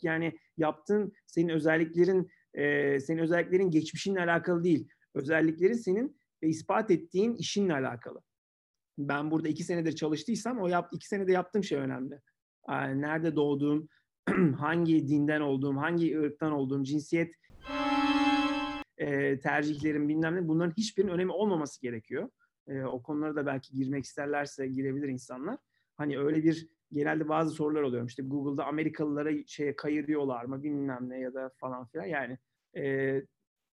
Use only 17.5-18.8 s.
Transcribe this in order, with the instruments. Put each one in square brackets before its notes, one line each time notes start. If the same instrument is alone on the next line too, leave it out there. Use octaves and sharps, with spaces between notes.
[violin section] C#4 D4 C6 E6 G6 G#6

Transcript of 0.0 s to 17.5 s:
Yani yaptığın senin özelliklerin e, senin özelliklerin geçmişinle alakalı değil. Özelliklerin senin e, ispat ettiğin işinle alakalı. Ben burada iki senedir çalıştıysam o yap, iki senede yaptığım şey önemli. Yani nerede doğduğum, hangi dinden olduğum, hangi ırktan olduğum, cinsiyet